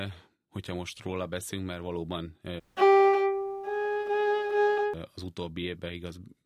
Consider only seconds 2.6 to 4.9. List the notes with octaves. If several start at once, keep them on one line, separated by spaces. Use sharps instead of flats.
G4
G#4
G#4
G#4